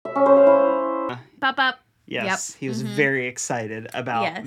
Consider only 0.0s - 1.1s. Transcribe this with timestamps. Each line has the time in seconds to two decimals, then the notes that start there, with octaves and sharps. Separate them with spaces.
0.05 E5
0.15 C#4
0.26 C5
0.36 F5
0.47 E4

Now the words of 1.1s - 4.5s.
up, pop up. Yes, Yep. he was Mhm. very excited about Yes.